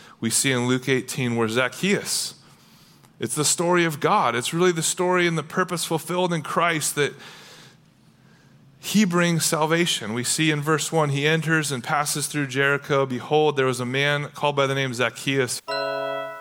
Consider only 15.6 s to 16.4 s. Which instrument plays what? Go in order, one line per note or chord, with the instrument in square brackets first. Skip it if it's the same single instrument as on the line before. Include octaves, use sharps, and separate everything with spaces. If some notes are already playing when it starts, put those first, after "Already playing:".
[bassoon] C#3 [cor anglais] E5 [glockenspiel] B5 F#6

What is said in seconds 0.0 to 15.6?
we see in Luke 18, where Zacchaeus. It's the story of God. It's really the story and the purpose fulfilled in Christ that he brings salvation. We see in verse 1 he enters and passes through Jericho. Behold, there was a man called by the name Zacchaeus.